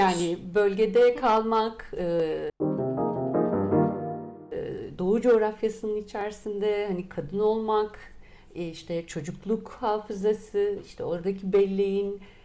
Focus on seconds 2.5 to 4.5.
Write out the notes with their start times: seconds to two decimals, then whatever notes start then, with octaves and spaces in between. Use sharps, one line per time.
2.60 D#3 G3 C4 G4
2.78 C3
2.97 F3 A#3 D#4 G#4
3.16 C3
3.34 F3 A#3 D#4 G#4
3.53 G2
3.71 D#3 G3 A#3 F4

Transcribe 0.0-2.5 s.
Yani bölgede kalmak, e,